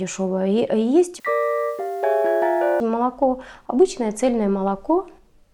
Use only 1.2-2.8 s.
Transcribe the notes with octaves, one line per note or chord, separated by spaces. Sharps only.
A#4 D5 D6 A#6 B6
G4 F5
G#4 C#5 E5 G#5 G#6
F4 E5 G#6
F4 F5 F#5 G#5 A#5 A6
C5 D5 F#6